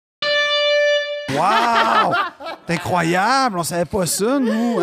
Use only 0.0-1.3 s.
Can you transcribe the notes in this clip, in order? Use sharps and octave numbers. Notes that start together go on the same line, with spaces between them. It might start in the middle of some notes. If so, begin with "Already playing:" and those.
D5